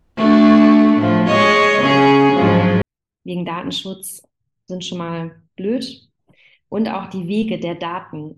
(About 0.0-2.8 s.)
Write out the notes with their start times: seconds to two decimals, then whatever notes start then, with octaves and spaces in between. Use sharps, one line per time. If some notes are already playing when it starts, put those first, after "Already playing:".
0.17 A3 D4 F#4
0.97 A2 F3
1.27 G#3 C#5 D#5
1.79 C#3 C#4 G#4
2.32 G#2 F3 F#3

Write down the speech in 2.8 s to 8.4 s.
wegen Datenschutz sind schon mal blöd. Und auch die Wege der Daten.